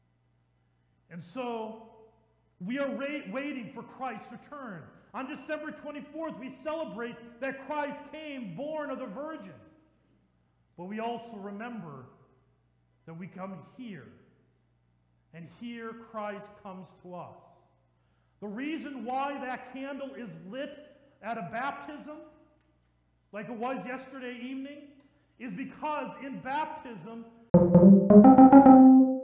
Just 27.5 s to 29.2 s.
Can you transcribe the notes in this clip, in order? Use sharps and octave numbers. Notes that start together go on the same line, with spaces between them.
F3
F3
G3
G#3
C4
C4
C#4
C4